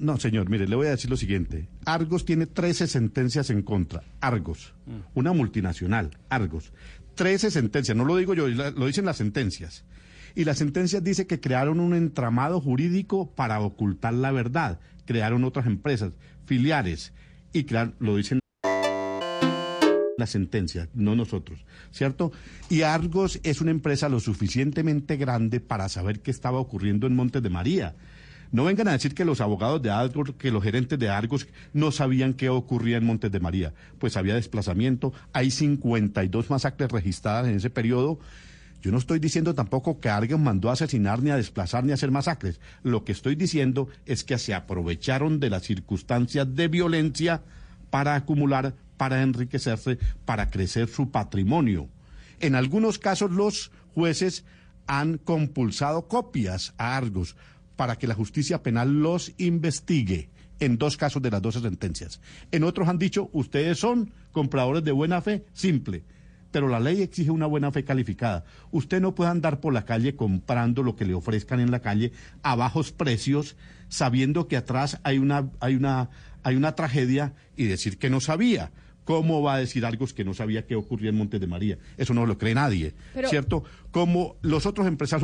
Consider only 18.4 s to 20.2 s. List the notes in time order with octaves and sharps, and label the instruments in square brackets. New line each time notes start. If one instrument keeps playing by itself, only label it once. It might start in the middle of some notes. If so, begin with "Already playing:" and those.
[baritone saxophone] G2 [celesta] E5 B6
[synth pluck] D5 A5
[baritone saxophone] F3
[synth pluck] E3 C4
[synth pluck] D#4 A4 [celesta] F4 G#4 D5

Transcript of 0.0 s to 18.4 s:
no, señor, mire, le voy a decir lo siguiente. Argos tiene 13 sentencias en contra. Argos, una multinacional, Argos. 13 sentencias, no lo digo yo, lo dicen las sentencias. Y las sentencias dice que crearon un entramado jurídico para ocultar la verdad. Crearon otras empresas, filiales, y crear- lo dicen